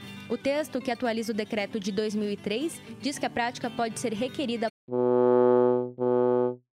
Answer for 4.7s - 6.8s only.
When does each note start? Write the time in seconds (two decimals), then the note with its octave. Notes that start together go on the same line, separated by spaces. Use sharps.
4.91 B2
5.99 B2